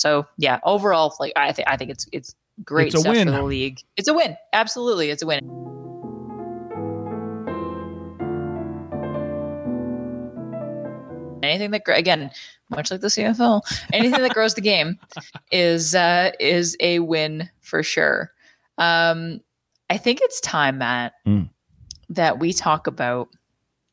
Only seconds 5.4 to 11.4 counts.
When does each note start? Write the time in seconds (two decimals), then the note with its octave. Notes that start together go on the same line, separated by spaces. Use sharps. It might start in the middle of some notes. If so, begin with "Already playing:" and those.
Already playing: C3 E3 B3
5.48 F4
5.65 G#4
5.84 F4
6.02 E2 B2 A3 C4 G#4
6.29 G#4
6.38 F4
6.71 A4
6.75 G#2 E3 B3 G#4
7.06 G#4
7.11 A3 A4
7.47 F2 E3 G#3 C4 C5
8.19 F2 D3 A3 F4 F5
8.56 E4 E5
8.92 F2 D3 A3 C4 D5
9.03 C5
9.14 D4 D5
9.64 E2 B2 A3 C4
10.36 C3 E3 A3 C4 E4 E5
10.53 E5
10.61 D4 D5
10.85 C4 C5
11.09 E2 D3 F3 B3 B4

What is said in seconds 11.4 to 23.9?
Anything that again, much like the CFL, anything that grows the game is uh, is a win for sure. Um, I think it's time, Matt, Mm. that we talk about